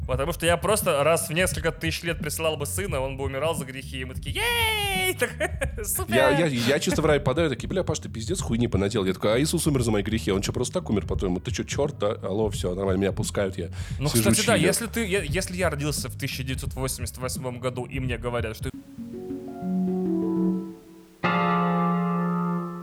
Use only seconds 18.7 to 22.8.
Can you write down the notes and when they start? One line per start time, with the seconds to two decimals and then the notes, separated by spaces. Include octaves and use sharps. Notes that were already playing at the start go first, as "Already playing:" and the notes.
18.74 C#4
18.98 A#3
19.13 F#4
19.30 C#4
19.48 F5
19.62 F#3
19.87 F#4
20.06 E4
20.22 A4
20.36 F#3
21.24 F3 G#4 A4 D5 F5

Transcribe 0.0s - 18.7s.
Потому что я просто раз в несколько тысяч лет присылал бы сына, он бы умирал за грехи, и мы такие, ей, супер. Я, я, я чисто в рай падаю, такие, бля, Паш, ты пиздец хуйни понадел. Я такой, а Иисус умер за мои грехи. Он что, просто так умер, по-твоему? Ты что, черт, да? Алло, все, нормально, меня пускают, я Ну, кстати, да, если ты, если я родился в 1988 году, и мне говорят, что